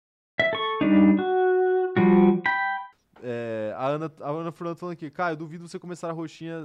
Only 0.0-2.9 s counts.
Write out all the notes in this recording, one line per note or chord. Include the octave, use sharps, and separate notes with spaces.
E5
A4 C#6
G3 D4 D#4
F#4
F3 G3 F#4
G5 B5